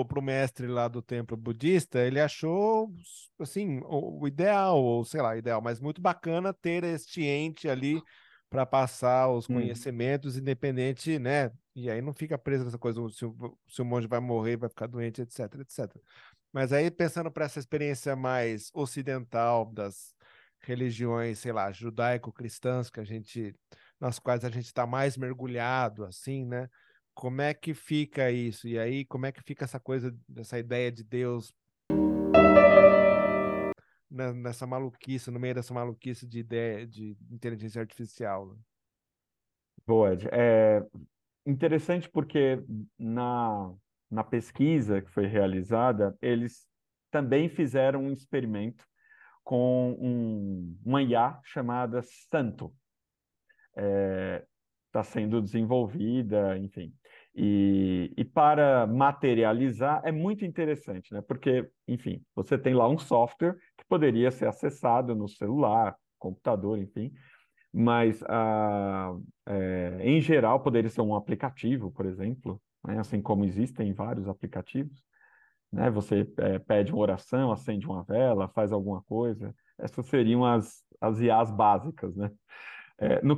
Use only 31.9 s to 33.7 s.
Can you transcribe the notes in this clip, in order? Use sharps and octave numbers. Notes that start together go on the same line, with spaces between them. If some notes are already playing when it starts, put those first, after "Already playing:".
Already playing: D#2 D#3 G3
D#2 D#3 G3 E5
D5
D#5
D5